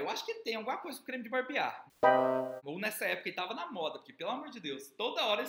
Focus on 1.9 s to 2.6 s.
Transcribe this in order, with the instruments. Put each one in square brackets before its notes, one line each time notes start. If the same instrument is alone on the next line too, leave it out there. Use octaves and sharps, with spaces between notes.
[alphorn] C3 [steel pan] B4 D#5 G5 B5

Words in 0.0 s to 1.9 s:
Eu acho que tem alguma coisa com creme de barbear.